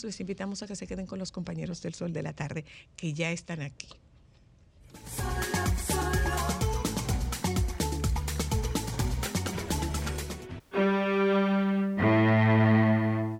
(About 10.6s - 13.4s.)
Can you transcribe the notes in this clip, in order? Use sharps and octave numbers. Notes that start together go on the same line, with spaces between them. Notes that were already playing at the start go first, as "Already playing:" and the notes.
G3
A2